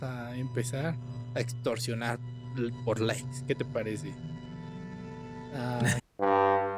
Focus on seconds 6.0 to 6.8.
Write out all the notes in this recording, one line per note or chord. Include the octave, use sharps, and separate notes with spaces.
G2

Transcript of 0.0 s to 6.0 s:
a empezar a extorsionar por likes. ¿Qué te parece? Ah,